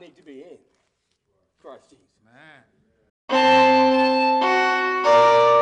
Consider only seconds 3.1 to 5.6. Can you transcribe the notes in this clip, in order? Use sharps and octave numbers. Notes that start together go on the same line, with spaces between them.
C4 A5
A5
F#4
A#4 D5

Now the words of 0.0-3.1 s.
need to be in Christ Jesus. Man.